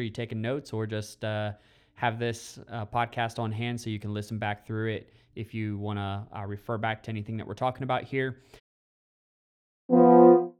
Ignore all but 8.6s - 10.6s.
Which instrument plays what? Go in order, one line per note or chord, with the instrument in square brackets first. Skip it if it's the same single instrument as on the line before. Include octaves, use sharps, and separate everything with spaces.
[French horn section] F3 B3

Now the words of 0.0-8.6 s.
you're taking notes or just. Uh, have this uh, podcast on hand so you can listen back through it if you want to uh, refer back to anything that we're talking about here.